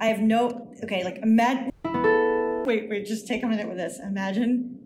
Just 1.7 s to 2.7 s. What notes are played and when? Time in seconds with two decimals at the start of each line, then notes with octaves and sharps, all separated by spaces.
1.84 E4
1.94 B3
2.04 A4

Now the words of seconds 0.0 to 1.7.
I have no okay. Like imagine.